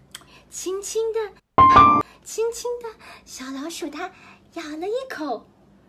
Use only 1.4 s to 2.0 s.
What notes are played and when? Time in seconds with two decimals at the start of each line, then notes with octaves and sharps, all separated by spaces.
1.58 C6
1.76 D6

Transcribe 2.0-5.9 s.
轻轻的，小老鼠它咬了一口，